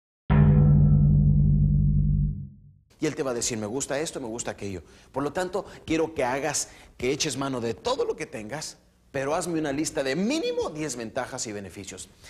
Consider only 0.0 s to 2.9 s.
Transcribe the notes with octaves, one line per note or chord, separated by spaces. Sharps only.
G1 C#2 F#2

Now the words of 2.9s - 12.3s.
Y él te va a decir, me gusta esto, me gusta aquello. Por lo tanto, quiero que hagas, que eches mano de todo lo que tengas pero hazme una lista de mínimo 10 ventajas y beneficios.